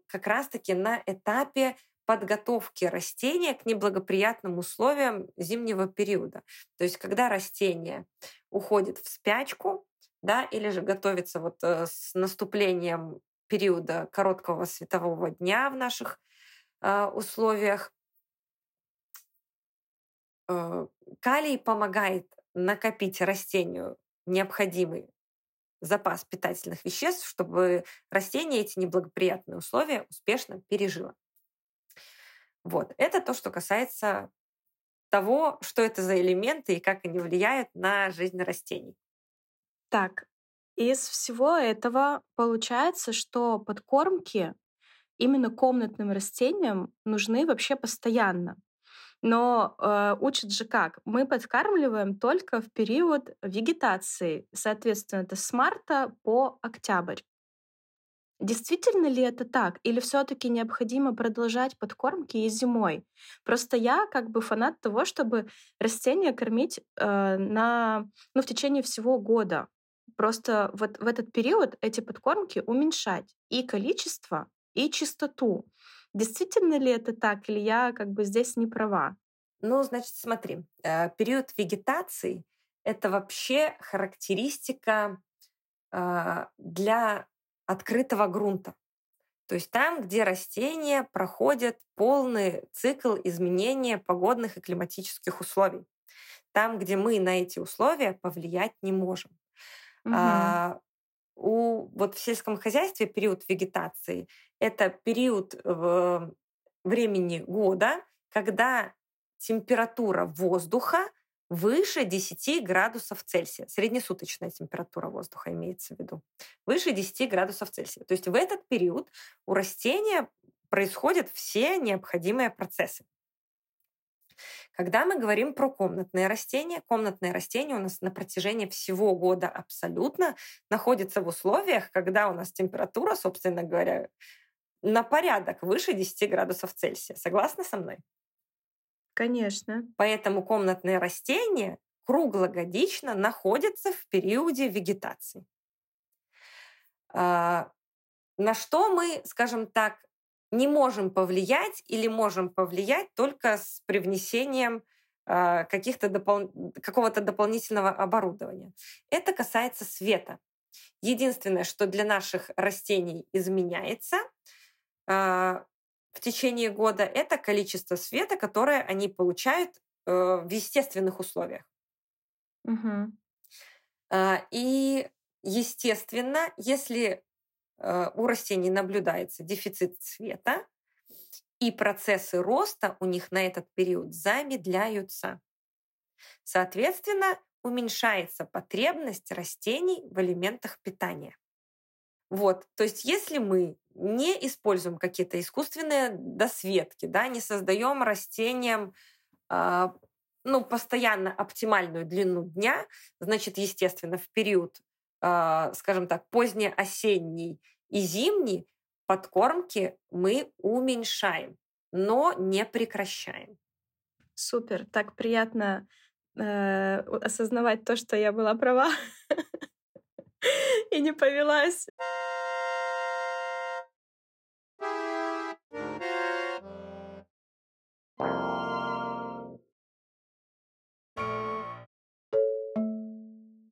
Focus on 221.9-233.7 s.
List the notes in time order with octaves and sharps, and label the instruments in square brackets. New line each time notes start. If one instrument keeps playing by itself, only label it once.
[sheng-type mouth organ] C5 F5 A#5
[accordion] E4 G4 G#4 E5
D2 G#2 D4 A#4
F4 F#4 C5 C#5 F5 A#5
F2 G3
[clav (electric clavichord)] C2 F2 [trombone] A#3 [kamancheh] C6 F6
[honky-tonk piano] A#1 F6 D7 [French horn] A3 [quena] C#6
[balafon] A4 C#5
A3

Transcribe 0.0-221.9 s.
как раз-таки на этапе подготовки растения к неблагоприятным условиям зимнего периода. То есть когда растение уходит в спячку, да, или же готовится вот э, с наступлением периода короткого светового дня в наших э, условиях, э, калий помогает накопить растению необходимый запас питательных веществ, чтобы растение эти неблагоприятные условия успешно пережило. Вот. Это то, что касается того, что это за элементы и как они влияют на жизнь растений. Так, из всего этого получается, что подкормки именно комнатным растениям нужны вообще постоянно. Но э, учат же как? Мы подкармливаем только в период вегетации. Соответственно, это с марта по октябрь. Действительно ли это так? Или все-таки необходимо продолжать подкормки и зимой? Просто я как бы фанат того, чтобы растения кормить э, на, ну, в течение всего года. Просто вот в этот период эти подкормки уменьшать и количество, и чистоту. Действительно ли это так, или я как бы здесь не права? Ну, значит, смотри, э, период вегетации— это вообще характеристика э, для открытого грунта. То есть там, где растения проходят полный цикл изменения погодных и климатических условий. Там, где мы на эти условия повлиять не можем. Угу. А, у, вот в сельском хозяйстве период вегетации– это период в, времени года, когда температура воздуха выше 10 градусов Цельсия. Среднесуточная температура воздуха имеется в виду. Выше 10 градусов Цельсия. То есть в этот период у растения происходят все необходимые процессы. Когда мы говорим про комнатные растения, комнатные растения у нас на протяжении всего года абсолютно находятся в условиях, когда у нас температура, собственно говоря, на порядок выше 10 градусов Цельсия. Согласны со мной? Конечно. Поэтому комнатные растения круглогодично находятся в периоде вегетации. А, на что мы, скажем так, не можем повлиять или можем повлиять только с привнесением а, каких-то допол... какого-то дополнительного оборудования. Это касается света. Единственное, что для наших растений изменяется в течение года, это количество света, которое они получают э, в естественных условиях. Угу. И, естественно, если э, у растений наблюдается дефицит света, и процессы роста у них на этот период замедляются. Соответственно, уменьшается потребность растений в элементах питания. Вот, то есть если мы не используем какие-то искусственные досветки, да, не создаем растениям э, ну, постоянно оптимальную длину дня, значит, естественно, в период, э, скажем так, позднеосенний и зимний подкормки мы уменьшаем, но не прекращаем. Супер, так приятно э, осознавать то, что я была права. и не повелась